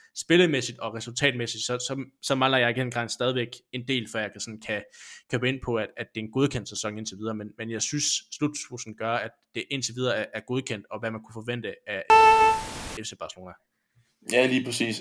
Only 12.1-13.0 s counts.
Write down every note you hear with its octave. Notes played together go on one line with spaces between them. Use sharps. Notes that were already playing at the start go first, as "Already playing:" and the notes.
Already playing: A4